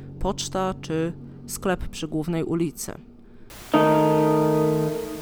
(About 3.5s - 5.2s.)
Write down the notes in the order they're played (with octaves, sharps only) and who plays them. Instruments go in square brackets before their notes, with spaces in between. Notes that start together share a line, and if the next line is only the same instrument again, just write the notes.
[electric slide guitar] D#3 A3 D#4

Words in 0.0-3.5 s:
poczta czy sklep przy głównej ulicy.